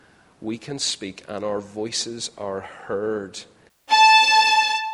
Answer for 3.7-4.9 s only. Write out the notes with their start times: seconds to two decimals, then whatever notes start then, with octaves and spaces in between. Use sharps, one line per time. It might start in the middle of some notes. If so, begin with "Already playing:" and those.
3.91 A5